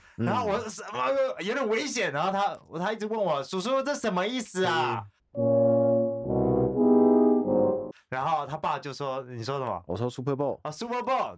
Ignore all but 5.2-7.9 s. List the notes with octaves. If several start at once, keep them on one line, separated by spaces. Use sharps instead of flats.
A#2 C#4 C#5
C2 B2
B3 D#4 E4 G4 G#4
G1 G#2 F#3 G3 C5